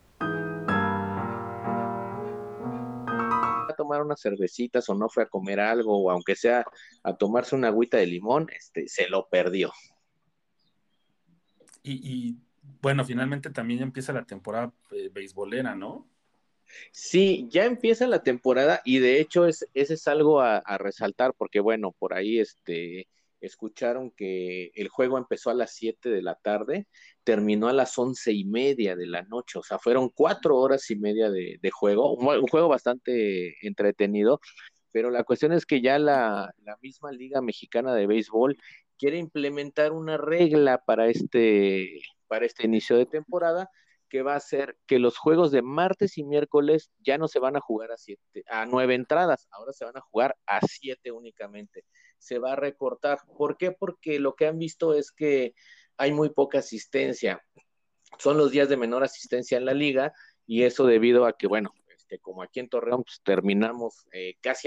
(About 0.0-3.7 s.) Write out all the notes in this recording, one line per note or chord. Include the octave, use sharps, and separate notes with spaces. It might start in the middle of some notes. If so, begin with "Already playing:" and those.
G#2 E3 G#3 D#6 G6
G2 G3 A#3 E6 G#6
A#2 G3 A#3
A#2 G3 A#3
A#2 G#3
B2 A#3
A#2 A#3 D#6 G6
C#6 E6
B5 D#6
C#6 E6